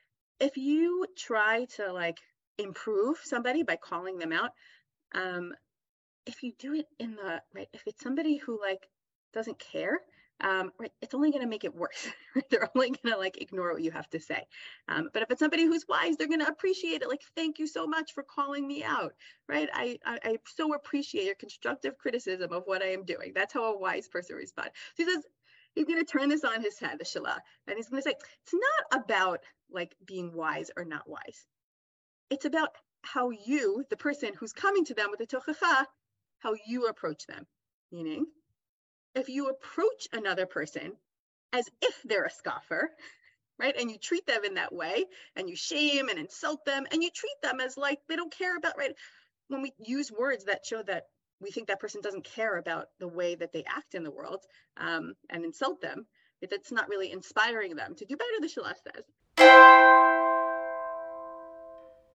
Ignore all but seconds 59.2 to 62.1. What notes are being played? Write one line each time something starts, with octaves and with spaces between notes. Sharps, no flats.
E4 C5 G5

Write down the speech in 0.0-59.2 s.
if you try to like improve somebody by calling them out, um, if you do it in the, right, if it's somebody who like doesn't care, um, it's only going to make it worse. they're only going to like ignore what you have to say. Um, but if it's somebody who's wise, they're going to appreciate it. Like, thank you so much for calling me out, right? I, I, I so appreciate your constructive criticism of what I am doing. That's how a wise person responds. So he says, he's going to turn this on his head, the and he's going to say, it's not about like being wise or not wise. It's about how you, the person who's coming to them with the tochacha, how you approach them. Meaning, if you approach another person as if they're a scoffer, right, and you treat them in that way, and you shame and insult them, and you treat them as like they don't care about, right? When we use words that show that we think that person doesn't care about the way that they act in the world um, and insult them, that's not really inspiring them to do better, the Shalah says.